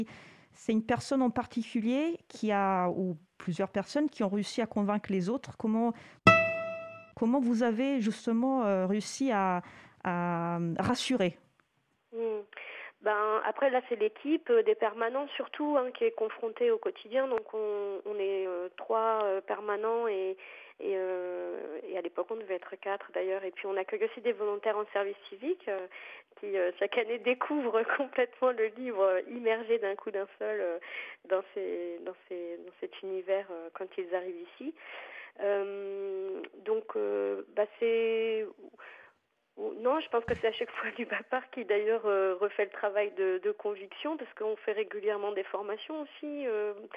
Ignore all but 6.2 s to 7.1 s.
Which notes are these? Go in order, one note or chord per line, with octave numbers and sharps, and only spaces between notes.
E5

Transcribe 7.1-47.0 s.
vous avez justement euh, réussi à, rassurer? Hmm. Ben après là c'est l'équipe euh, des permanents surtout hein, qui est confrontée au quotidien. Donc on, est euh, trois euh, permanents et et, et à l'époque on devait être quatre d'ailleurs. Et puis on accueille aussi des volontaires en service civique qui chaque année découvrent complètement le livre immergé d'un coup d'un seul dans ces dans ces dans cet univers quand ils arrivent ici. Donc bah c'est Non, je pense que c'est à chaque fois du Bapar qui d'ailleurs euh, refait le travail de, de conviction parce qu'on fait régulièrement des formations aussi euh,